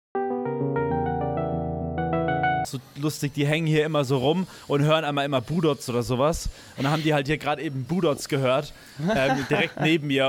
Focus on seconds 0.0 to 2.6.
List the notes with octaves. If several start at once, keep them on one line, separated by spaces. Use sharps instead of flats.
B3 G4
B3
C#3 A#4
C#3
E2 A#4
E2 G5
E3 F#5
C#3 D5
E3 E5
E2
E2
E2
E3 F#5
E3 E5
C#3 F#5
F#5